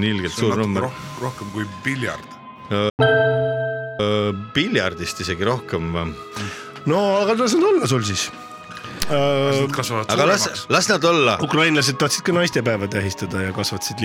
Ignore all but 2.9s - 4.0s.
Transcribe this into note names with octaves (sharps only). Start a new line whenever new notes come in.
C3 A4 E5 G6